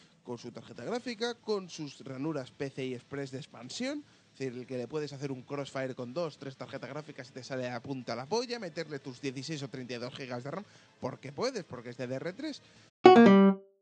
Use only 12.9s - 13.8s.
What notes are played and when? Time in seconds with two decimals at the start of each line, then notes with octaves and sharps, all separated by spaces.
13.06 F#4
13.16 A#3
13.26 G3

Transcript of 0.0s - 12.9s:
con su tarjeta gráfica, con sus ranuras PCI Express de expansión, es decir, el que le puedes hacer un crossfire con dos, tres tarjetas gráficas y te sale a punta la polla, meterle tus 16 o 32 gigas de RAM, porque puedes, porque es de DR3,